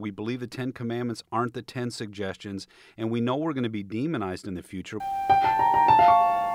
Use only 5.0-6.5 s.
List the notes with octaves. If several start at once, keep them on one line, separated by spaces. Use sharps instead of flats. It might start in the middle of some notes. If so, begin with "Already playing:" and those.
Already playing: G5
G5
A5
A#5
A#5
A5
F5
C#6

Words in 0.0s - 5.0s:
We believe the Ten Commandments aren't the Ten Suggestions, and we know we're going to be demonized in the future.